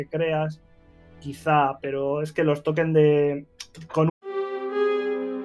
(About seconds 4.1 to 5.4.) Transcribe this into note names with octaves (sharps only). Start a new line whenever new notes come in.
G3 C4 G4
G#4